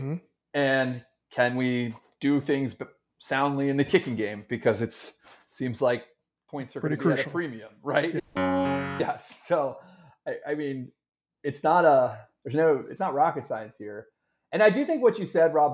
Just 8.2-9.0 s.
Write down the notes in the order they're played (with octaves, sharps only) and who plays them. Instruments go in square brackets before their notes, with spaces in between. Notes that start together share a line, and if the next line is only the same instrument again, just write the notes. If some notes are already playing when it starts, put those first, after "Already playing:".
[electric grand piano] F#2 [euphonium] C#4
[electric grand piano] C#3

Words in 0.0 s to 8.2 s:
Mhm. And can we do things soundly in the kicking game because it's seems like points are going to Pretty be at a crucial. premium, right? Yeah.